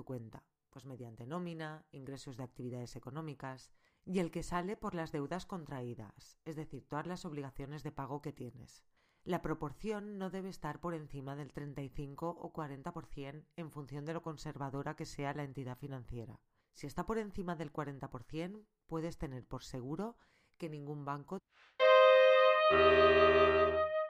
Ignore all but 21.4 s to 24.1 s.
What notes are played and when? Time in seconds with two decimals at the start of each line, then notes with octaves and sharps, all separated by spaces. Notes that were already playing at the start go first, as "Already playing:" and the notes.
21.81 C5 D#5
22.71 E2 G4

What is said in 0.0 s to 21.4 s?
cuenta, pues mediante nómina, ingresos de actividades económicas y el que sale por las deudas contraídas, es decir, todas las obligaciones de pago que tienes. La proporción no debe estar por encima del 35 o 40% en función de lo conservadora que sea la entidad financiera. Si está por encima del 40%, puedes tener por seguro que ningún banco